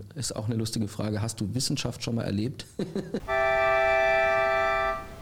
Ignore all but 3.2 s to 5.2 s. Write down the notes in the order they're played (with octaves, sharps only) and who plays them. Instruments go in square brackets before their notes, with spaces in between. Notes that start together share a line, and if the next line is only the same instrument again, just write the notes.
[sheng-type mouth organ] G4 E5 A5 D6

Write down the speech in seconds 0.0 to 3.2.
Ist auch eine lustige Frage. Hast du Wissenschaft schon mal erlebt?